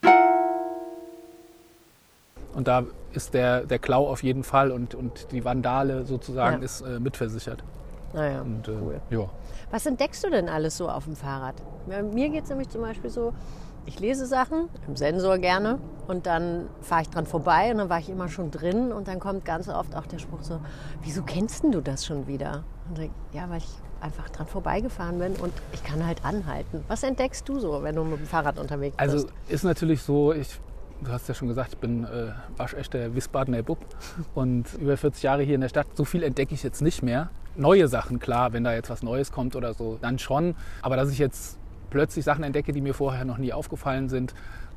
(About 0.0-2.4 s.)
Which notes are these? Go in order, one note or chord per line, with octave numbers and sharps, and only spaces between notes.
E4 F4 A#4 F#5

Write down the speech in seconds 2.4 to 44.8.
Und da ist der, der Klau auf jeden Fall und, und die Vandale sozusagen ja. ist äh, mitversichert. Naja, und, äh, cool. Ja. Was entdeckst du denn alles so auf dem Fahrrad? Mir geht es nämlich zum Beispiel so, ich lese Sachen im Sensor gerne und dann fahre ich dran vorbei und dann war ich immer schon drin und dann kommt ganz oft auch der Spruch so, wieso kennst du das schon wieder? Und ich, ja, weil ich einfach dran vorbeigefahren bin und ich kann halt anhalten. Was entdeckst du so, wenn du mit dem Fahrrad unterwegs also, bist? Also ist natürlich so, ich, du hast ja schon gesagt, ich bin äh, waschechter Wiesbadener Bub und über 40 Jahre hier in der Stadt. So viel entdecke ich jetzt nicht mehr. Neue Sachen, klar, wenn da jetzt was Neues kommt oder so, dann schon. Aber dass ich jetzt plötzlich Sachen entdecke, die mir vorher noch nie aufgefallen sind,